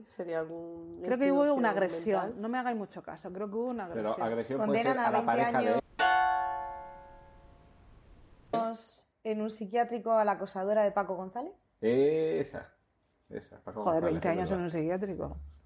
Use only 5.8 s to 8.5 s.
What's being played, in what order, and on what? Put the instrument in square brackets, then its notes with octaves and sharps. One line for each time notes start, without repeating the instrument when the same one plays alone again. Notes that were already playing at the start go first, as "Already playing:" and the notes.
[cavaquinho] F4 C#5 F#5 A5